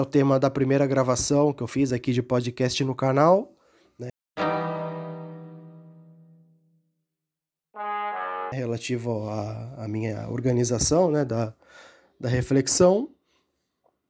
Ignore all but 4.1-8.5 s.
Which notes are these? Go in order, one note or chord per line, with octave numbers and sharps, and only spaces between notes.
D#3 E3 G3 B3 D#4
G#3
F#2